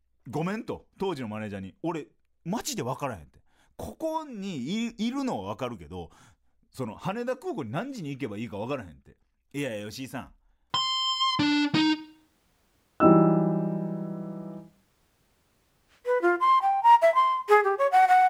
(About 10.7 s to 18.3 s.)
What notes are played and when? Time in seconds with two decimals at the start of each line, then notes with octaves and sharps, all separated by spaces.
10.74 C6
11.39 D4
11.75 D#4
13.00 E3 F#3 G3 D#4 E6
16.06 B4
16.22 F4
16.40 C6
16.62 G5
16.83 A#5
17.02 E5
17.15 C6
17.49 G#4
17.64 G4
17.78 C#5
17.92 F#5
18.08 F#5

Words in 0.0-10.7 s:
ごめんと当時のマネージャーに。俺マジで分からへんって。ここにいるのは分かるけどその羽田空港に何時に行けばいいか分からへんって。いやいや吉井さん。